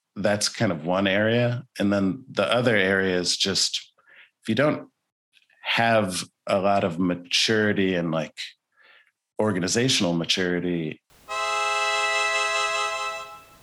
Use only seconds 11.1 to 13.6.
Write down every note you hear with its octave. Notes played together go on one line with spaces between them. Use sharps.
G#4 C5 E5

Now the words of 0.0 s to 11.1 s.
that's kind of one area. And then the other area is just if you don't have a lot of maturity and like organizational maturity